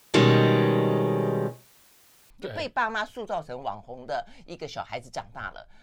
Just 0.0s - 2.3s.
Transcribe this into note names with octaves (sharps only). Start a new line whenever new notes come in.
B2 D#3 G3 G#3 C4 C#4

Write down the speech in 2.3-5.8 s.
就被爸妈塑造成网红的一个小孩子长大了，